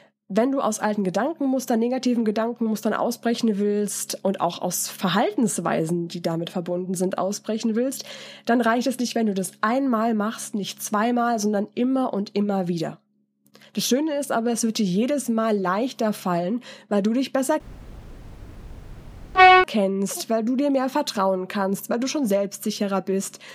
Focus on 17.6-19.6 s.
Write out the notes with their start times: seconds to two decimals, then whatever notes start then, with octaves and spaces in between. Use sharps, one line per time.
19.37 F#4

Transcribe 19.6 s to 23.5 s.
kennst, weil du dir mehr vertrauen kannst, weil du schon selbstsicherer bist.